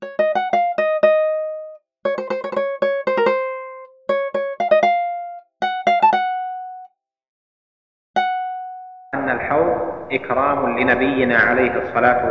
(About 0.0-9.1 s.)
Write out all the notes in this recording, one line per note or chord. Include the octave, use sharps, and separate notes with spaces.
C#5
D#5
F#5
F5
D#5
D#5
C#5
C5
C5
C#5
C5
C#5
C#5
C5
A#4
C5
C#5
C#5
F5
D#5
F5
F#5
F5
A5
F#5
F#5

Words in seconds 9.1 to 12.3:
أن الحوض إكرام لنبينا عليه الصلاة